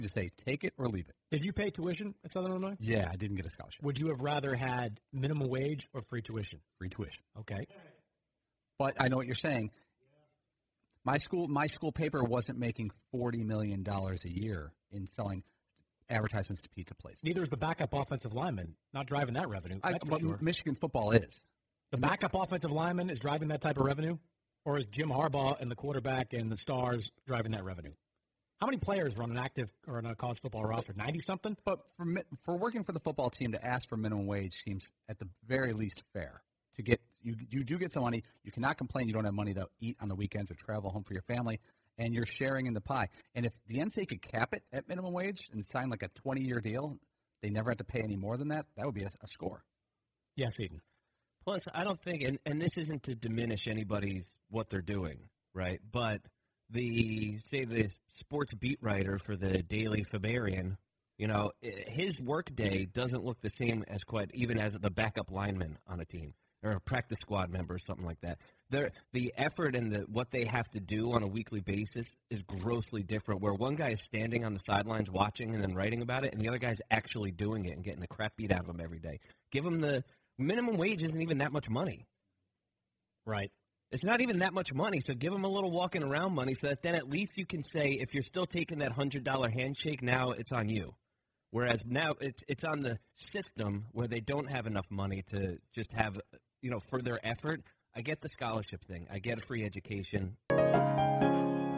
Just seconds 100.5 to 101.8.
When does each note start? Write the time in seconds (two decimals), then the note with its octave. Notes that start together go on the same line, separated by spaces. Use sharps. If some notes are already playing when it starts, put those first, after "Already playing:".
Already playing: C#3 F3 A#3 D#4 C#5
100.58 D#5
100.74 C#3 G#3 D#4 F5
100.98 G5
101.21 F3 G#3 C#4 G#5